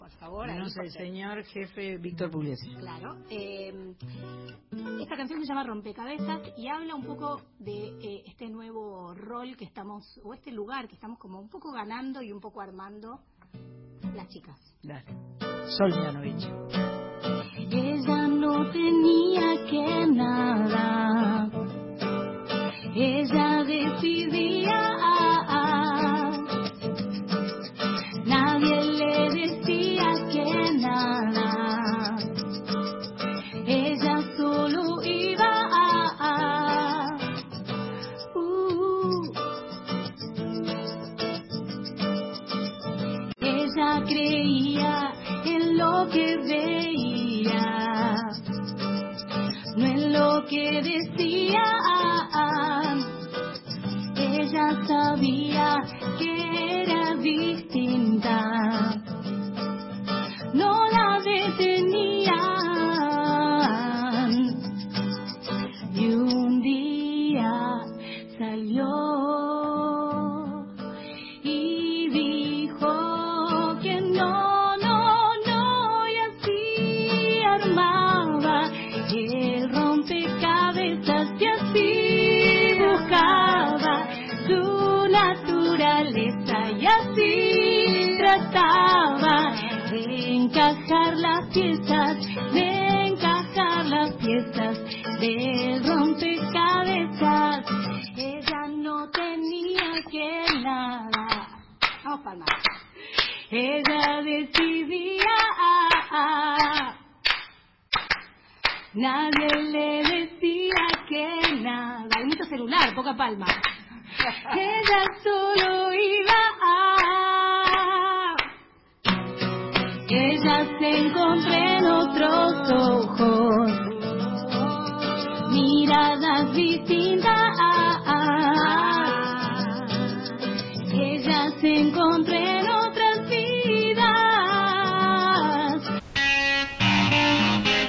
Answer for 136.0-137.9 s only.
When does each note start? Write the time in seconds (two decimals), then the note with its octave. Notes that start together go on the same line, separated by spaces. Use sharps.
136.17 C#4
136.81 G2 A#2
137.12 A#2 D4
137.39 G#2
137.65 G#3 C4 C#4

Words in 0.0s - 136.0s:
Por favor. Menos el señor jefe Víctor Pugliese. Claro. Eh, esta canción se llama Rompecabezas y habla un poco de eh, este nuevo rol que estamos, o este lugar que estamos como un poco ganando y un poco armando las chicas. Dale. Sol Mianovich. Ella no tenía que nada. Ella decidía. Nadie le decía que nada. Ella solo iba. Uh. Ella creía en lo que veía, no en lo que decía. Ella sabía que era distinta, no la detenían. Just